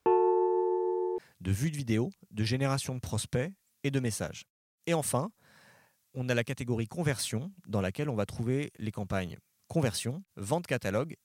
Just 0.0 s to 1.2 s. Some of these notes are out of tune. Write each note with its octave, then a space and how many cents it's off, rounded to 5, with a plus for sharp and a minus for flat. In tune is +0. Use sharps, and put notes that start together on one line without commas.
F#4 -20 A4 +45 A5 +0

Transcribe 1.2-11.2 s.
de vue de vidéo, de génération de prospects et de messages. Et enfin, on a la catégorie conversion, dans laquelle on va trouver les campagnes conversion, vente catalogue